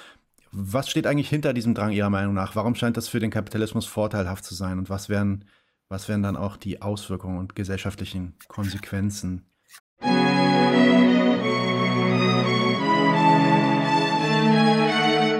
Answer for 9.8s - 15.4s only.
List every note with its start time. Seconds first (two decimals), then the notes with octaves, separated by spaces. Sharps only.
10.03 C#3 F#3 B3 G#5
10.73 E5
11.08 D#5
11.42 B2 F#3 A3 C#6
11.77 C#6
12.12 D#6
12.46 C#6
12.81 C#3 E3 G#3 B5
13.15 A5
13.84 A5
14.18 D#3 A3 A5
14.54 G#5
14.88 F#5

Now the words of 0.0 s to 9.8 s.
Was steht eigentlich hinter diesem Drang Ihrer Meinung nach? Warum scheint das für den Kapitalismus vorteilhaft zu sein? Und was wären, was wären dann auch die Auswirkungen und gesellschaftlichen Konsequenzen,